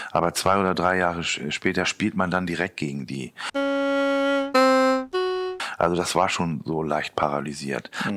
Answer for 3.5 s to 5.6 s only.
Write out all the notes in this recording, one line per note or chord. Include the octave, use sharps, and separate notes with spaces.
C#4
C4
F#4